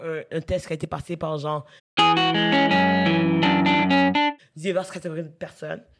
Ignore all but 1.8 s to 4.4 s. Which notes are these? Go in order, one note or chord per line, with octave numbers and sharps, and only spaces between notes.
E3 G#4
F#4
G#3
C#4
F#2 C#4
E3
F#2 D4
D4
F#2
C#4
D4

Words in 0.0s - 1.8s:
un, un test qui a été passé par genre